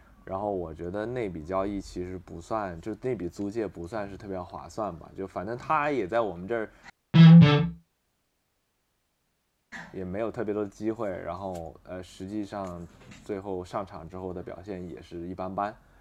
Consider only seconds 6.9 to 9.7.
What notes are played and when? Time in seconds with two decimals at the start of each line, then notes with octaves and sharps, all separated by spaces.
7.15 E3
7.42 D3